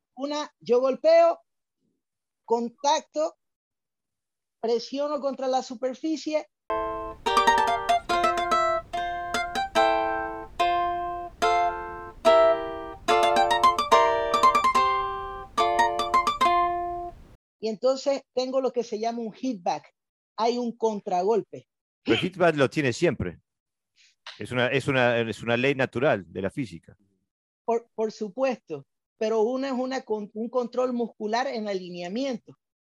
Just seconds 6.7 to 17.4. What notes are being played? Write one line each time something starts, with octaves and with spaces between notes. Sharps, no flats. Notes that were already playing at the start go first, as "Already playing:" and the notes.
Already playing: E4 A4 C5
G4 A#4 D5
D6
A#5
A5
F5
F5
F4 C5 F5
E5
F5
E5
F4 C5
F5
G5
E4 A4 C5 G5
F4 C5
F4 A4 C5 F5
E4 G4 A#4 E5
F4 A4 D5 F5
F5
G5
A#5
C6
D6
E4 G4 A#4 D5 C6
D6
C6
D6
C6
G4 C5 C6
F4 A4 D5 D6
A#5
D6
C6
D6
F4 C5 C6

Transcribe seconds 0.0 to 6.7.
una, yo golpeo, contacto, presiono contra la superficie